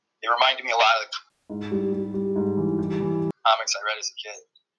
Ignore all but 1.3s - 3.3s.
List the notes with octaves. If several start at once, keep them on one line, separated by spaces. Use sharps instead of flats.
G#2
G3
G3
G3
G#2
E3
G3
E3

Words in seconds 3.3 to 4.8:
comics I read as a kid.